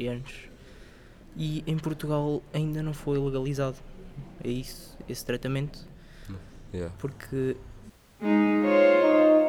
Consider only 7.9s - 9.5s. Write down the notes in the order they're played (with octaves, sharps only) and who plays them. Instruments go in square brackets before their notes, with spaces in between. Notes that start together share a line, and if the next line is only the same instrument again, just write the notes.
[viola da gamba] G#3 D#4
F4 C5 C#5
[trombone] D#4